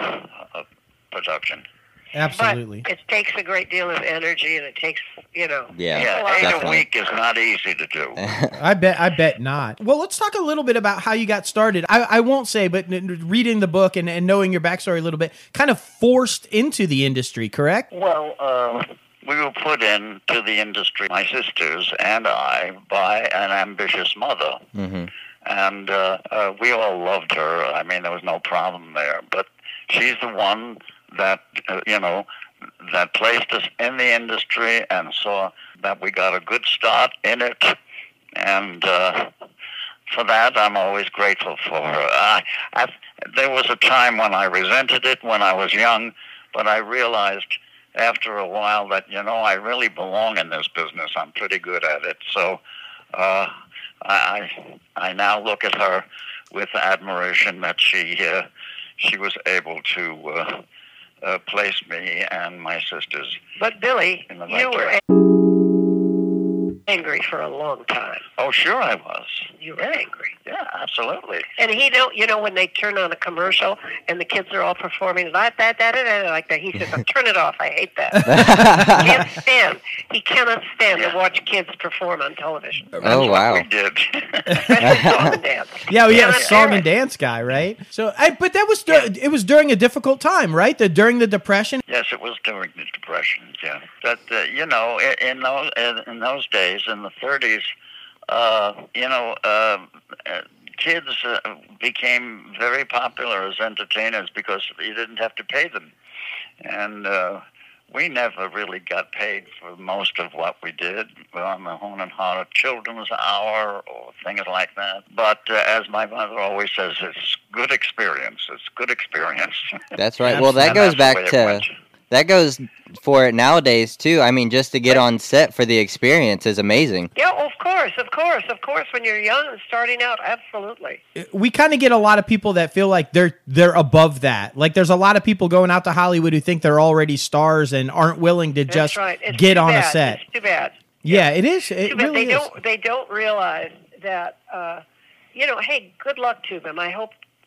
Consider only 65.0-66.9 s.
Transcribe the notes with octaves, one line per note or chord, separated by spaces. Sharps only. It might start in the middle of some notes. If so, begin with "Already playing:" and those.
F#3 C#4 E4 G4 G#4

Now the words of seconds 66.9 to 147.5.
angry for a long time. Oh, sure, I was. You were angry. Yeah, absolutely. And he don't, you know, when they turn on a commercial and the kids are all performing that, that, that, that, that like that, he says, "Turn it off. I hate that." he can't stand. He cannot stand to watch kids perform on television, Oh wow. We did. song and dance. Yeah, well, yeah, Cannot song and dance guy, right? So, I, but that was dur- it was during a difficult time, right? The during the depression. Yes, it was during the depression. Yeah, that uh, you know, i- in those in those days, in the 30s, uh, you know, uh, uh, kids uh, became very popular as entertainers because you didn't have to pay them, and uh, we never really got paid for most of what we did on the Horn and Hardart Children's Hour or things like that. But uh, as my mother always says, it's good experience. It's good experience. That's right. Well, that goes back to went. That goes for it nowadays too. I mean, just to get on set for the experience is amazing. Yeah, of course, of course, of course. When you're young and starting out, absolutely. we kind of get a lot of people that feel like they're they're above that. Like there's a lot of people going out to Hollywood who think they're already stars and aren't willing to That's just right. It's get too on a set. It's too bad. Yeah, it is. It Too really they is. don't they don't realize that uh, you know hey good luck to them i hope